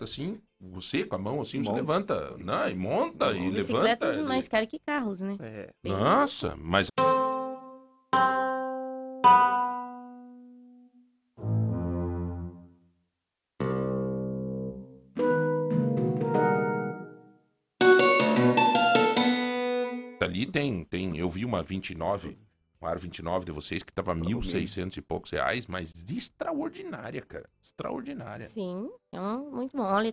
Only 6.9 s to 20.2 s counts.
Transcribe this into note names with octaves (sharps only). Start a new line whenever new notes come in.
C4
C4
B3
A1
F2
C2
G#3 B3 D#4 B4
D#3
C#3 E3 G#3 A#3
B2 D#3 E3 F#4
F#4 A#4
G3 D#4 G#4 A#4 D#5 F#5
F#4
C#5
D2
B2
A5
F5
A4
B3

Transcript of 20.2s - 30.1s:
ali tem, tem, eu vi uma 29, um aro 29 de vocês que tava 1.600 e poucos reais, mas extraordinária, cara. Extraordinária. Sim, é um, muito bom. Olha,